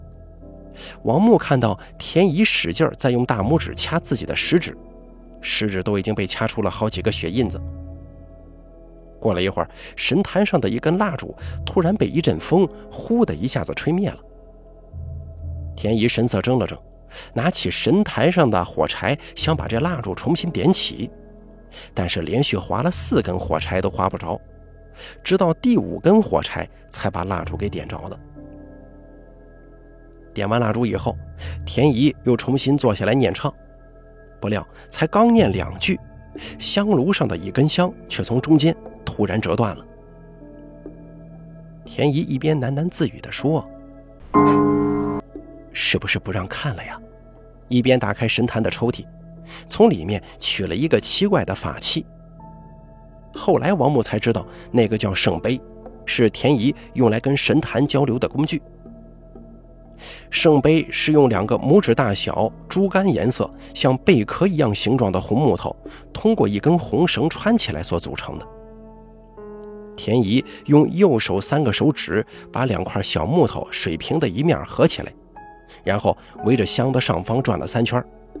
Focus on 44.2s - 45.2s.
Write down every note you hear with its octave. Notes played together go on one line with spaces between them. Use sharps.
G2 D3 G#3 C6